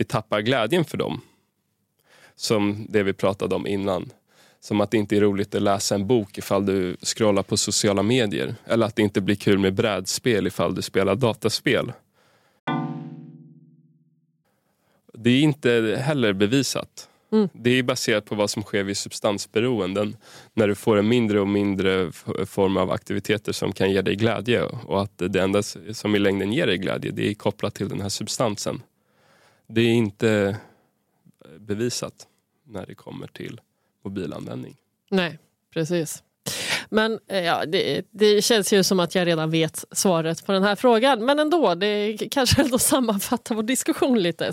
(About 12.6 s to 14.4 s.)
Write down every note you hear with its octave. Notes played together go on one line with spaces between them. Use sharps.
D3 E3 A#3 B3 C#4 E4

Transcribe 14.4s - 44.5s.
Det är inte heller bevisat. Mm. Det är baserat på vad som sker vid substansberoenden. När du får en mindre och mindre form av aktiviteter som kan ge dig glädje. Och att det enda som i längden ger dig glädje, det är kopplat till den här substansen. Det är inte bevisat när det kommer till mobilanvändning. Nej, precis. Men eh, ja, det, det, känns ju som att jag redan vet svaret på den här frågan. Men ändå, det kanske ändå sammanfattar vår diskussion lite.